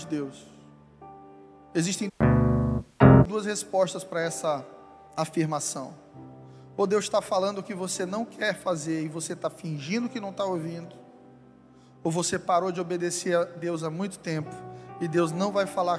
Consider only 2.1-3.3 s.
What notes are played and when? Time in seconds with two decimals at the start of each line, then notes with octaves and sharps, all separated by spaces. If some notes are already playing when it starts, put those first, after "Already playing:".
2.20 D2 B2
3.00 C2 F2 C3 G#3 F5 A#5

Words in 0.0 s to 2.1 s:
Deus, existem